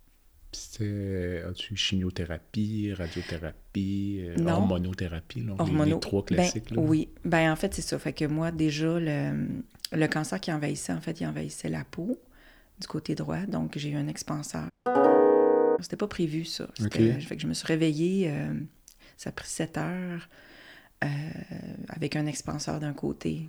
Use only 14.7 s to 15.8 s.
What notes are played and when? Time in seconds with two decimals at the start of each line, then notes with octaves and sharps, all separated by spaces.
14.86 B3
14.95 C#3
15.04 D#3